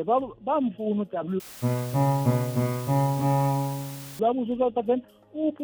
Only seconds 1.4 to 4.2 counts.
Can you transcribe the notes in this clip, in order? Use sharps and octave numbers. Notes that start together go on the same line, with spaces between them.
B2
C#3
B2
B2
C#3
C#3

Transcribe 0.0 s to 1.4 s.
bam- bamfuna u-w